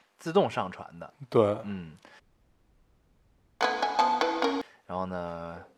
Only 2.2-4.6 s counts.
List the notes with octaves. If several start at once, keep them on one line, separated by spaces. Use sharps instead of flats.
A3 B3 E4
E5 G#5
F3 B3 A5
E4 B4
C#4 A#4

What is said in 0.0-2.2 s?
自动上传的，对，嗯。